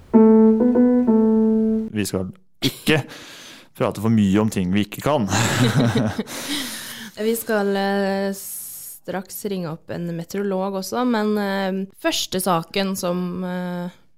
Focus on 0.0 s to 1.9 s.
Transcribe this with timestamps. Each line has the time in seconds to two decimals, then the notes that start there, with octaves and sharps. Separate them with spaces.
0.14 A3
0.60 B3
0.75 B3
1.07 A3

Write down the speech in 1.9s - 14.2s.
Vi skal ikke prate for mye om ting vi ikke kan. Vi skal eh, straks ringe opp en meteorolog også, men eh, første saken som eh,